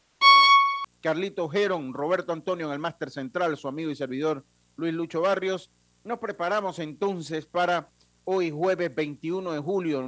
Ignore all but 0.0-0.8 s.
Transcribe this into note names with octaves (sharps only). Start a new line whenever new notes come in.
C#6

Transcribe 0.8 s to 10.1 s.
Carlito Geron, Roberto Antonio en el Máster Central, su amigo y servidor Luis Lucho Barrios. Nos preparamos entonces para hoy jueves 21 de julio.